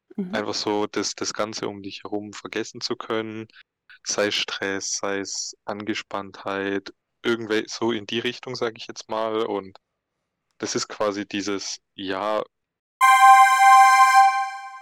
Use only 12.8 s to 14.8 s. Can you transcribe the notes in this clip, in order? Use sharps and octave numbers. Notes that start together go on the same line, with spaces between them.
G5 C6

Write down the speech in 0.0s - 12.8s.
Mhm. Einfach so das, das Ganze um dich herum vergessen zu können, sei es Stress, sei es Angespanntheit, irgendwelche so in die Richtung, sage ich jetzt mal. Und das ist quasi dieses, ja,